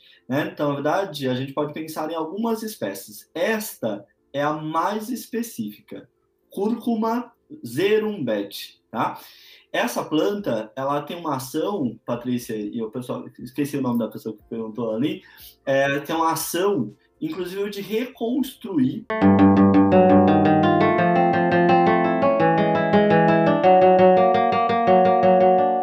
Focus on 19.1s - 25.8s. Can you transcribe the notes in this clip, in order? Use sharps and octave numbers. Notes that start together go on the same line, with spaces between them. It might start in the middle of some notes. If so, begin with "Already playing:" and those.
Already playing: A3
G2
G2
G2
G2
F#3
G2
D#3
D#3
F4
A3
F3
C4
F3
F3
C4
A3
E4
C#4
E3
G#3
E4
G#3
E3
E4
D4
F#3
F#3
F#3
A#3
A#3
A#3
A#3
F#3
A#3
F#3
F#3
D4